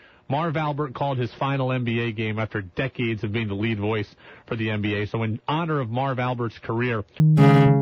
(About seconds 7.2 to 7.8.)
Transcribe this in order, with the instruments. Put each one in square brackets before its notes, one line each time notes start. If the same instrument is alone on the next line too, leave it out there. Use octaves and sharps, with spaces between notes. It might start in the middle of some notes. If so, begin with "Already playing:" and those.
Already playing: [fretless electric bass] D#3
[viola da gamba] C#3 [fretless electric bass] G#3
[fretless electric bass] C#3